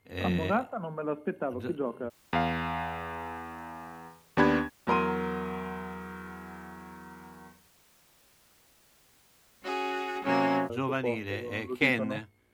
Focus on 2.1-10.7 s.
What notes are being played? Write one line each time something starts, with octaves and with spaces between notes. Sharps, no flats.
E2 F5
D#2 B3 D4 G4 B5 G#6
E2 F#3 A#4 C6 D#7
C#4 F#4 G#4
C3 F#3 A#3 C#4